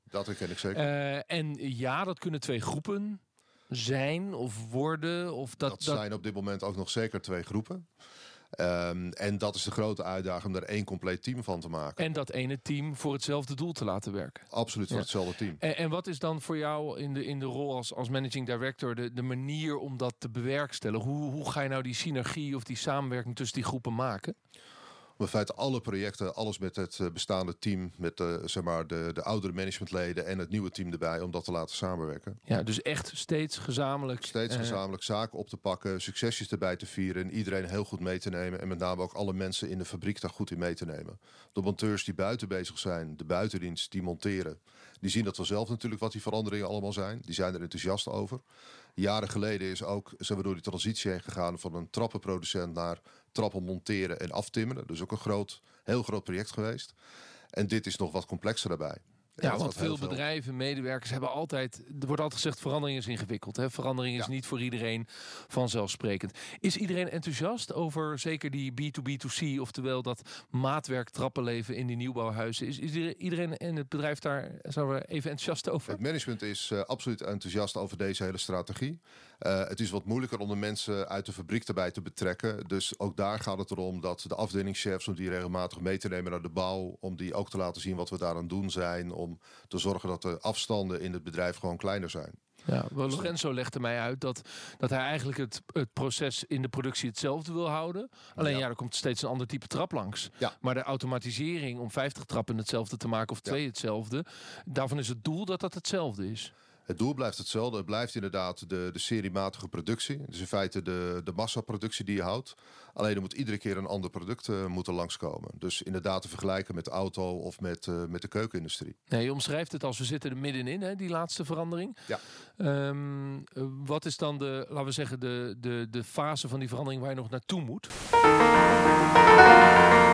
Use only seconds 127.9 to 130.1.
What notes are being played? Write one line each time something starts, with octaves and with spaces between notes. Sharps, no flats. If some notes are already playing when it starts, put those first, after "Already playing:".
A#4
D#3 A4
A#3
F2
A#3
D#3
D#3
F2 A#4
F2 A4
F#4
A#3 F4
F2
F2
A#3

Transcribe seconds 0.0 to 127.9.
Dat herken ik zeker. Uh, en ja, dat kunnen twee groepen zijn of worden. Of dat, dat zijn op dit moment ook nog zeker twee groepen. Um, en dat is de grote uitdaging om er één compleet team van te maken. En dat ene team voor hetzelfde doel te laten werken. Absoluut voor ja. hetzelfde team. En, en, wat is dan voor jou in de, in de rol als, als managing director de, de manier om dat te bewerkstelligen? Hoe, hoe ga je nou die synergie of die samenwerking tussen die groepen maken? In feite alle projecten, alles met het bestaande team, met de, zeg maar de, de oudere managementleden en het nieuwe team erbij, om dat te laten samenwerken. Ja, dus echt steeds gezamenlijk. Steeds gezamenlijk zaken op te pakken, succesjes erbij te vieren en iedereen heel goed mee te nemen. En met name ook alle mensen in de fabriek daar goed in mee te nemen. De monteurs die buiten bezig zijn, de buitendienst die monteren, die zien dat vanzelf natuurlijk wat die veranderingen allemaal zijn. Die zijn er enthousiast over. Jaren geleden is ook, zijn we door die transitie heen gegaan van een trappenproducent naar trappen monteren en aftimmeren. Dus ook een groot, heel groot project geweest. En dit is nog wat complexer daarbij. Ja, want veel bedrijven, medewerkers hebben altijd... Er wordt altijd gezegd, verandering is ingewikkeld. Hè? Verandering is ja. niet voor iedereen vanzelfsprekend. Is iedereen enthousiast over zeker die B2B2C... oftewel dat maatwerk trappenleven in die nieuwbouwhuizen? Is, is iedereen in het bedrijf daar zou er even enthousiast over? Het management is uh, absoluut enthousiast over deze hele strategie. Uh, het is wat moeilijker om de mensen uit de fabriek erbij te betrekken. Dus ook daar gaat het erom dat de afdelingschefs... om die regelmatig mee te nemen naar de bouw... om die ook te laten zien wat we daar aan doen zijn om te zorgen dat de afstanden in het bedrijf gewoon kleiner zijn. Ja, Lorenzo legde mij uit dat, dat hij eigenlijk het, het proces in de productie hetzelfde wil houden. Alleen ja. ja, er komt steeds een ander type trap langs. Ja. Maar de automatisering om 50 trappen hetzelfde te maken of twee ja. hetzelfde, daarvan is het doel dat dat hetzelfde is. Het doel blijft hetzelfde. Het blijft inderdaad de, de seriematige productie. Dus in feite de, de massaproductie die je houdt. Alleen er moet iedere keer een ander product uh, moeten langskomen. Dus inderdaad te vergelijken met de auto of met, uh, met de keukenindustrie. Nee, je omschrijft het als we zitten er middenin, hè, die laatste verandering. Ja. Um, wat is dan de, laten we zeggen, de, de, de fase van die verandering waar je nog naartoe moet?